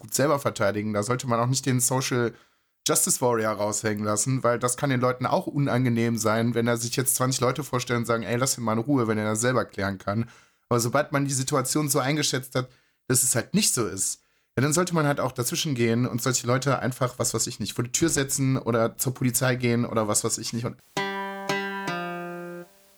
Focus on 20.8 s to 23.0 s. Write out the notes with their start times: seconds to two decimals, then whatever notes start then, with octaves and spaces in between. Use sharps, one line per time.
20.97 G3
21.49 G3
21.87 F3